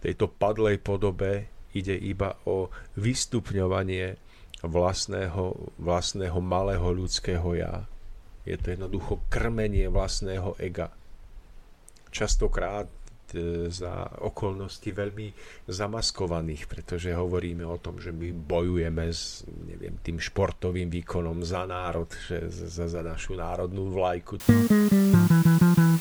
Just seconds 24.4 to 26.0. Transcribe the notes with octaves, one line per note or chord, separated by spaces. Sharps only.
G#2 A#3
G#3
G3
G#2 F3
E3
E3
F3
E3